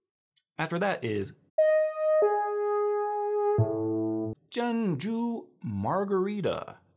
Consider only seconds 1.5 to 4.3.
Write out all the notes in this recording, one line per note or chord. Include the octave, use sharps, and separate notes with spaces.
D#5
G#4
A2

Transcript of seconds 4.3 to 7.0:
Zhen Zhu Margarita.